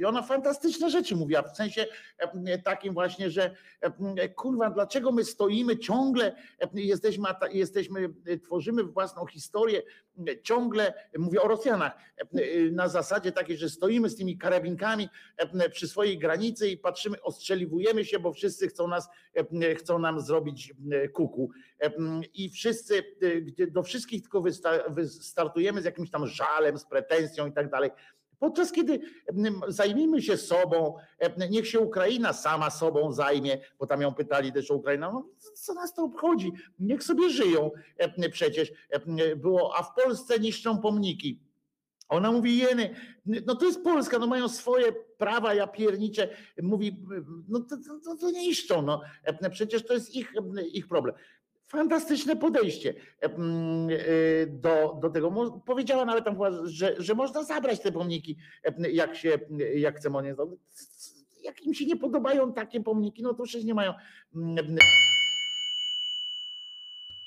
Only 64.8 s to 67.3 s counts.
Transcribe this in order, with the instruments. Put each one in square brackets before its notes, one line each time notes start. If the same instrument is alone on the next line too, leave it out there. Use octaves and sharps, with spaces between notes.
[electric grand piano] C#7 [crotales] F#7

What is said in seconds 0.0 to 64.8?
I ona fantastyczne rzeczy mówiła, w sensie takim właśnie, że kurwa, dlaczego my stoimy ciągle, jesteśmy, jesteśmy tworzymy własną historię, ciągle, mówię o Rosjanach na zasadzie takiej, że stoimy z tymi karabinkami przy swojej granicy i patrzymy, ostrzeliwujemy się, bo wszyscy chcą nas, chcą nam zrobić kuku. I wszyscy, do wszystkich tylko wystartujemy z jakimś tam żalem, z pretensją i tak dalej. Podczas kiedy zajmijmy się sobą, niech się Ukraina sama sobą zajmie, bo tam ją pytali też o Ukrainę, no, co nas to obchodzi, niech sobie żyją przecież. Było, a w Polsce niszczą pomniki. Ona mówi, jeny, no to jest Polska, no mają swoje prawa, ja piernicze, mówi, no to, to, to niszczą, no. Przecież to jest ich, ich problem. Fantastyczne podejście e, do, do tego. Powiedziała nawet tam, że, że można zabrać te pomniki, jak się, jak chce on jak im się nie podobają takie pomniki, no to przecież nie mają